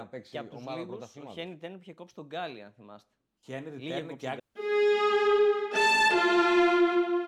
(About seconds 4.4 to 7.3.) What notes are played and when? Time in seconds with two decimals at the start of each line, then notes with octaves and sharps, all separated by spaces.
4.60 G#4
5.75 A5
6.14 F4